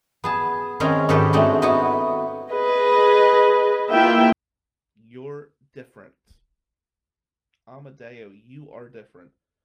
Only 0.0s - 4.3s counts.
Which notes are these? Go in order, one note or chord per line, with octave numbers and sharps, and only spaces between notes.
B3 G#4 A5
D#3 G#3 C4 C#4 A#4
G#2 D#3 F#4 G4 A4 B4
G#3 A3 C4 D4 D#4 F#4
B3 D#4 E4 F#4 B4
G#4 B4 D#5
A#3 E4 F4 E5 G5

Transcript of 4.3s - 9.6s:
you're different. Amadeo, you are different.